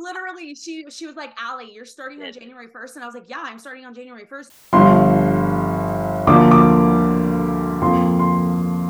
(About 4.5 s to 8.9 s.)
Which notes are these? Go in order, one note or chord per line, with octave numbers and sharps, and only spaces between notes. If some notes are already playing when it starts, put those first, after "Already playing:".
G1 G2 F3 C6
D2 D3 F3 A#3 D6
D6
F2 F3 A#3 C6
C6